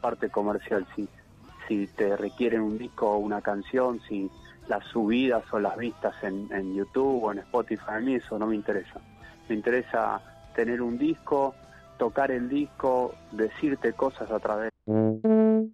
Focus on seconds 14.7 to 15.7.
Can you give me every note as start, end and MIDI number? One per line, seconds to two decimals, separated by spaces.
14.88 15.11 45
15.24 15.62 57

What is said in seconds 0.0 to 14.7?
parte comercial, si, te requieren un disco o una canción, si las subidas o las vistas en, en YouTube o en Spotify, a mí eso no me interesa. Me interesa tener un disco, tocar el disco, decirte cosas a través de